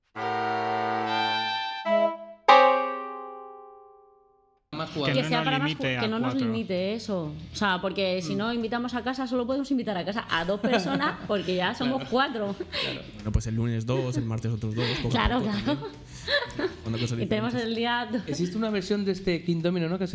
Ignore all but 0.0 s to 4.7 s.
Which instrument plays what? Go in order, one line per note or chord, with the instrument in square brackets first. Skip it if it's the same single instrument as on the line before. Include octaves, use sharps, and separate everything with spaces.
[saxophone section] A2 [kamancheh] G4 A#4 [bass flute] F#5
[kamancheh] G5 A5
[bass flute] G#3 [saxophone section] E4 [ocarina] E5
[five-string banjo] C4 G4 G#4 C5 C#5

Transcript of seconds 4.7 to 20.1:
más que que, jugadores. no sea nos para más limite ju- que no nos cuatro. limite eso. O sea, porque si no invitamos a casa, solo podemos invitar a casa a dos personas, porque ya somos cuatro. Bueno, pues el lunes dos, el martes otros dos. poco Claro, poco claro. también. Y tenemos el día. Existe una versión de este King Domino, ¿no? Que es